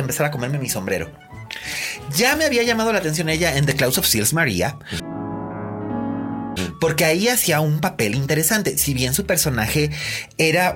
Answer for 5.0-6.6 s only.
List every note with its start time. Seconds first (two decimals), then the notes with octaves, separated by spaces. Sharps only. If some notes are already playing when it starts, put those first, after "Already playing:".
Already playing: A#1 E3 C#4 E4
5.11 G#2
5.30 A#1
5.50 G#2
5.70 G#2
5.81 D#4
5.90 A#1 A#3 C#4
6.10 A#1
6.31 A#1